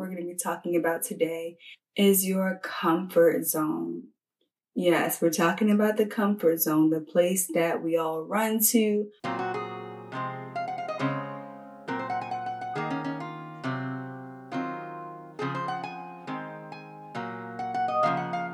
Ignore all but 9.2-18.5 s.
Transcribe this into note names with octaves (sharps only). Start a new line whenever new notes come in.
A#2 F#3 C4 F4
F#4
G#4
C3 F3 G#3 C4
F5
F#5
F5
D#5
C#3 G#3 C4 C#5
A#2 F#3 C4 A#4
C5
F#5
G#5
F#5
F#5
F#5
D#3 A#3 G#4
C#4
C#4
F4
C3 F#3 C4
D#3 F#3 C4 F4
C#3 F3 C4 G#4
C5
F#5
G#5
D#3 G#3 C4
G#5
A#2 F#3 A#3
F#5
F#5
D#5
C#3 F3 A#3 F5
F#5
F5